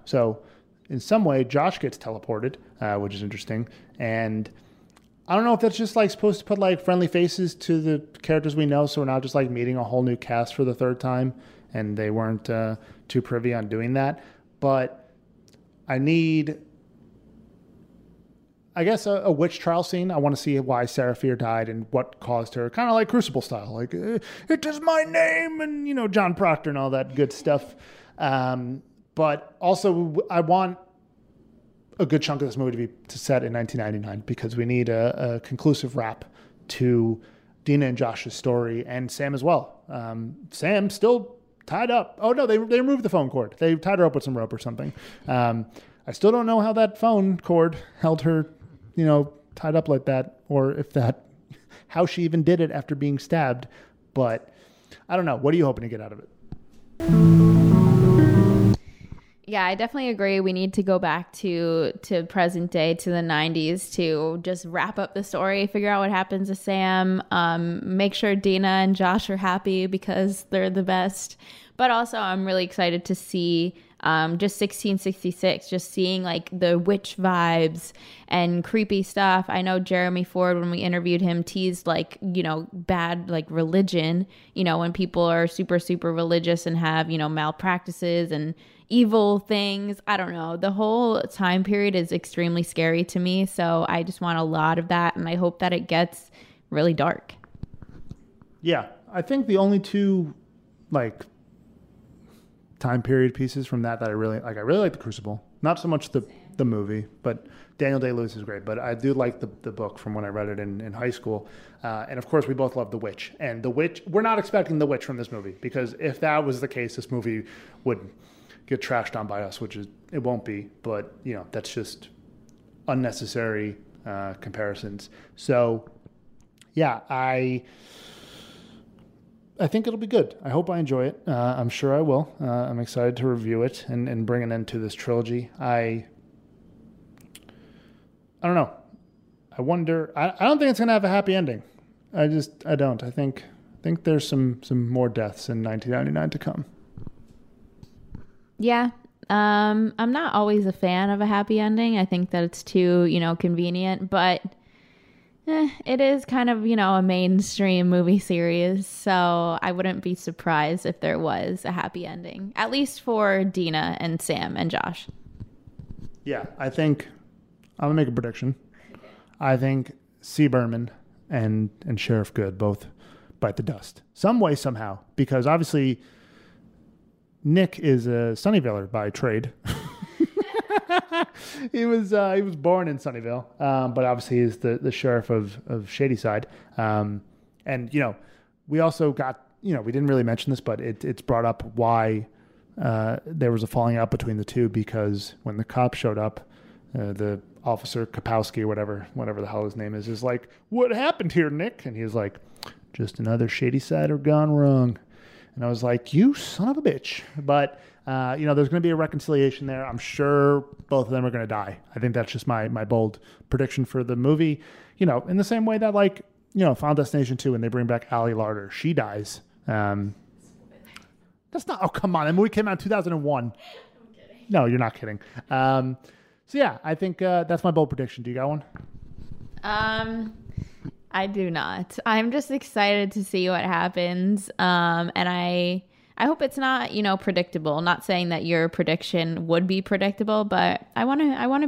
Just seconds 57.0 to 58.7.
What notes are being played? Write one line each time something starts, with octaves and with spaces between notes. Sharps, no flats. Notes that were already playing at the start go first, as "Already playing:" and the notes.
Already playing: E4
E3 A3
A2
E3 A3
C3
F#3 A3
C3
F#3 A3
A2 D#4
G3
A2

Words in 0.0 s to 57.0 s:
So in some way, Josh gets teleported, uh, which is interesting. And I don't know if that's just like supposed to put like friendly faces to the characters we know, so we're not just like meeting a whole new cast for the third time, and they weren't uh, too privy on doing that. But I need, I guess, a, a witch trial scene. I want to see why Sarah Fier died and what caused her, kind of like Crucible style, like uh, it is my name, and you know John Proctor and all that good stuff. Um, but also, I want a good chunk of this movie to be to set in 1999 because we need a, a conclusive wrap to Deena and Josh's story and Sam as well. Um, Sam still tied up. Oh no, they they removed the phone cord. They tied her up with some rope or something. Um, I still don't know how that phone cord held her, you know, tied up like that, or if that how she even did it after being stabbed. But I don't know. What are you hoping to get out of it?